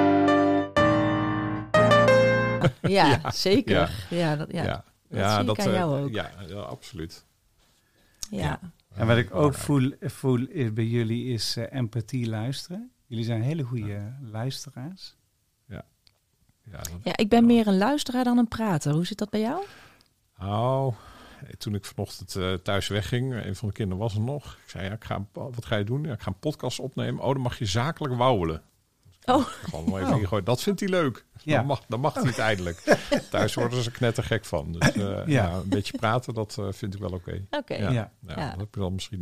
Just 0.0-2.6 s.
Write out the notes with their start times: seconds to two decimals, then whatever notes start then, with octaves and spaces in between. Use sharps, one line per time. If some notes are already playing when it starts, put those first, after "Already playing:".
Already playing: G2 D3 G3 D4 F4
0.28 D5
0.77 A#1 G#2 D#3 D5
1.74 A#1 A#2 F3 G#3 C4 D#5
1.91 D5
2.08 C5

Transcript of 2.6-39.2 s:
ja, ja, Ja. zeker. Ja, dat, ja, ja, dat zie ik aan eh, jou ook. Ja, ja, absoluut. ja. En wat ik ook voel, voel is bij jullie is eh, empathie luisteren. Jullie zijn hele goede luisteraars. Ja, dat, Ja, ik ben meer een luisteraar dan een prater. Hoe zit dat bij jou? Oh, toen ik vanochtend eh, thuis wegging, een van de kinderen was er nog. Ik zei, ja, ik ga wat ga je doen? Ja, ik ga een podcast opnemen. Oh, dan mag je zakelijk wauwelen. Oh. Gewoon wel even ingooien. Dat vindt hij leuk. Ja. Dan, mag, dan mag hij het eindelijk. Thuis worden ze knettergek van. Dus eh, ja. een beetje praten, dat eh, vind ik wel oké. Oké, Ja. Ja. Ja, Ja. Dat heb je dan misschien